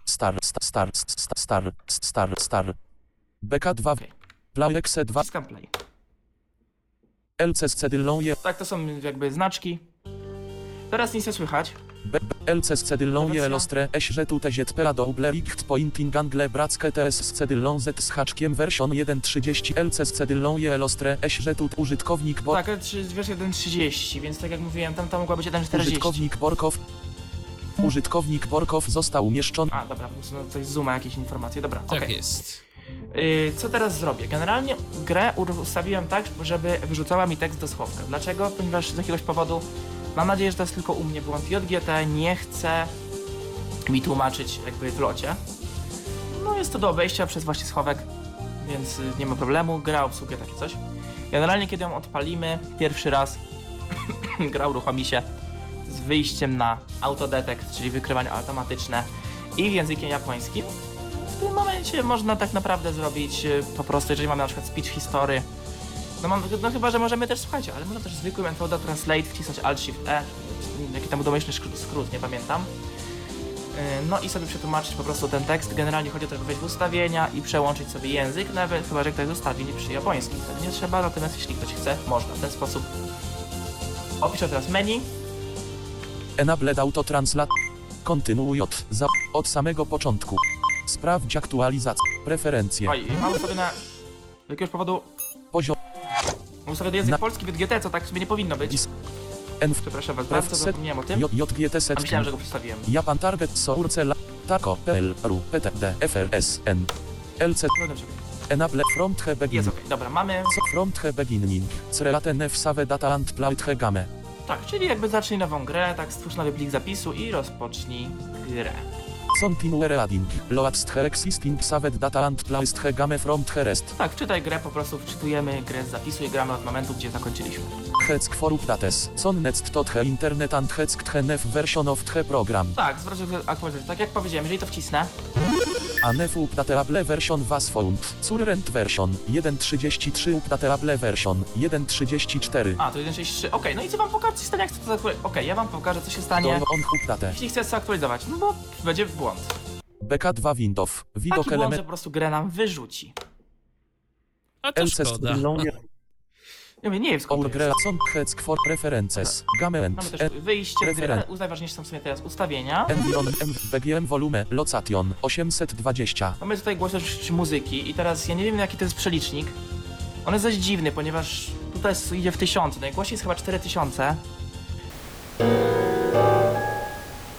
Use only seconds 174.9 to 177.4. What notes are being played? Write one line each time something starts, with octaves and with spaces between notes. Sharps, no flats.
A2 C3 E3 F#3 A#3 B3
D2 A2 D#3 E3 G3 D5
G#5